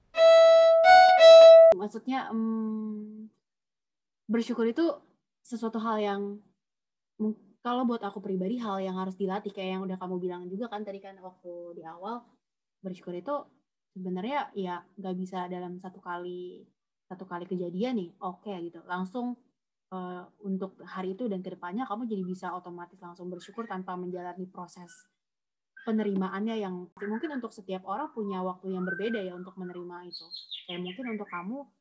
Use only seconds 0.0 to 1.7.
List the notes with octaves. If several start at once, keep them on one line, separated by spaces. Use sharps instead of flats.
E5
F#5
E5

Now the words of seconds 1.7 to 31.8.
Maksudnya um, bersyukur itu sesuatu hal yang kalau buat aku pribadi hal yang harus dilatih. Kayak yang udah kamu bilang juga kan tadi kan waktu di awal bersyukur itu sebenarnya ya nggak bisa dalam satu kali satu kali kejadian nih oke okay, gitu. Langsung uh, untuk hari itu dan ke depannya kamu jadi bisa otomatis langsung bersyukur tanpa menjalani proses penerimaannya yang mungkin untuk setiap orang punya waktu yang berbeda ya untuk menerima itu. Kayak mungkin untuk kamu